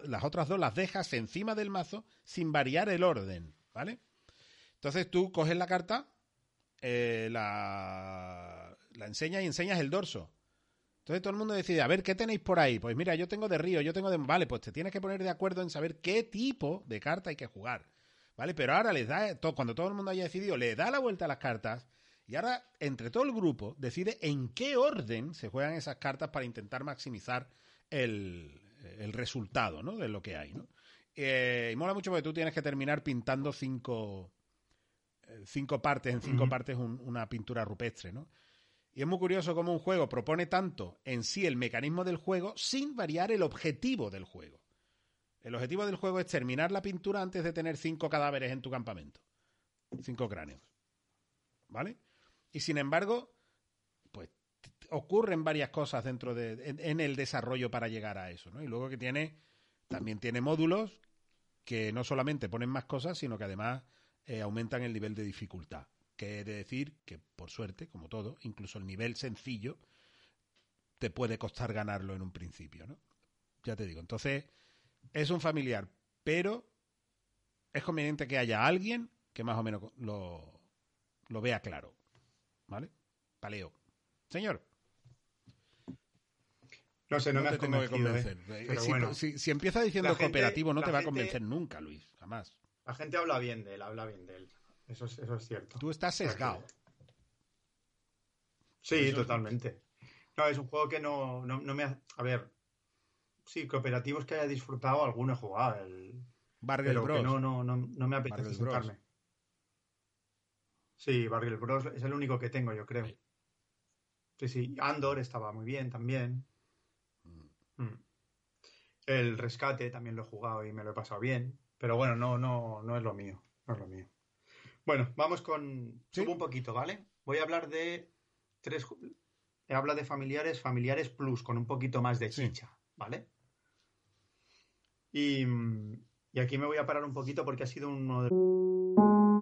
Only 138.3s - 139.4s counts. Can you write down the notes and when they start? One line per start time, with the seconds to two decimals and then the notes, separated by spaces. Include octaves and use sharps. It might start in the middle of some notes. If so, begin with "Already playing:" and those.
Already playing: F#3
138.97 G#3